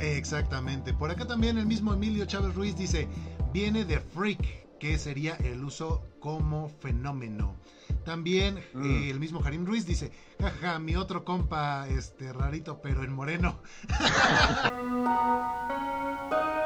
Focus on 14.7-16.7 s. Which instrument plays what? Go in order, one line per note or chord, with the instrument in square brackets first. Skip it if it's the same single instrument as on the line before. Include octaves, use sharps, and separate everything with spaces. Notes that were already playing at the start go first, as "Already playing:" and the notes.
Already playing: [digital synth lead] B3 [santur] F#5
[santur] F#5 A#5
[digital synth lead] C#4
[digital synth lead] D#4 [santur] D#5 F#5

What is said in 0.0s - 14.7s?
Exactamente. Por acá también el mismo Emilio Chávez Ruiz dice, viene de Freak, que sería el uso como fenómeno. También Mm. eh, el mismo Harim Ruiz dice, jaja, mi otro compa, este rarito, pero en moreno.